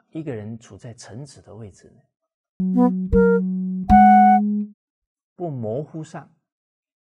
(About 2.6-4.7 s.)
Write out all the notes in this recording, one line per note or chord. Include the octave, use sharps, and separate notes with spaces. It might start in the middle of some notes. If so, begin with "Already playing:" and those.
Already playing: F#3
B3
F#3 A#4
G#3 F#5